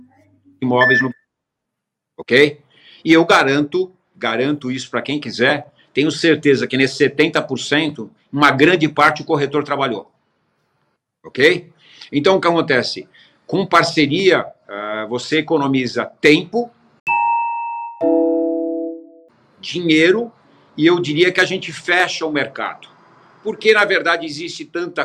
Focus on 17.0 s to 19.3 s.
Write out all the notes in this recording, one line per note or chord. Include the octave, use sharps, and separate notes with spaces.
G#5 A#5 E7
D4 E4 B4 E5